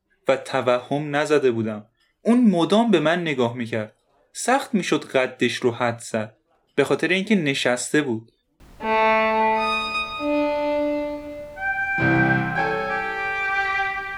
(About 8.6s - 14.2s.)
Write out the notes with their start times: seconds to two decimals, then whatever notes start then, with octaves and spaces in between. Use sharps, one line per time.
8.82 A3
9.57 D#6
10.21 D4
11.57 G5
11.98 C2 C3 E3
12.55 A4 C#5 G5 G#5
12.90 G4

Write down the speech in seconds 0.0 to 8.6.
و توهم نزده بودم. اون مدام به من نگاه می‌کرد. سخت می‌شد قدش رو حد زد. به خاطر اینکه نشسته بود.